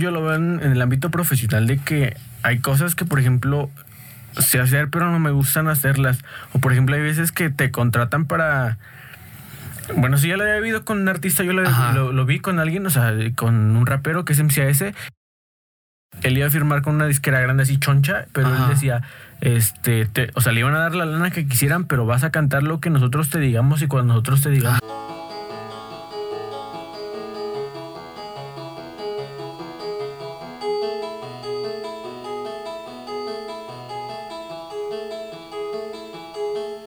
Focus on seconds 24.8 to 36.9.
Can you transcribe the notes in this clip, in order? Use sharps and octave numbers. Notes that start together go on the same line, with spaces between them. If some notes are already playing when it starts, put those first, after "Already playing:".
Already playing: A2
C#4
E3
G#3
A2
C#4
E3
G#3
A2
C#4
E3
G#3
A2
G#3
C#3
E3
E2
G#3
C#3
E3
E2
G#3
C#3
E3
E2
G#3
C#3
E3
E2
G#4
A3
E4
B2
G#4
A3
E4
B2
G#4
A3
E4
B2
G#4
A3
E4
B2
G#4
A3
E4
E3
G#4
A3
E4
E3
G#4
A3
E4
E3
G#4
A3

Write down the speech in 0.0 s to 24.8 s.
yo lo veo en, en el ámbito profesional, de que hay cosas que, por ejemplo, sé hacer, pero no me gustan hacerlas. O, por ejemplo, hay veces que te contratan para... Bueno, si ya lo había vivido con un artista, yo lo, Ajá. lo- lo vi con alguien, o sea, con un rapero que es MCAS. Él iba a firmar con una disquera grande así choncha, pero Ajá. él decía, este, te- o sea, le iban a dar la lana que quisieran, pero vas a cantar lo que nosotros te digamos y cuando nosotros te digamos.